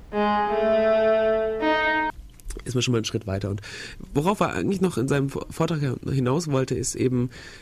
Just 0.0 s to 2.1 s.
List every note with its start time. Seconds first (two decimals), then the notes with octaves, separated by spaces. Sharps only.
0.13 G#3
0.50 A3
1.61 D#4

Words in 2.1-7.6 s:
ist man schon mal einen Schritt weiter. Und worauf er eigentlich noch in seinem Vortrag hinaus wollte, ist eben,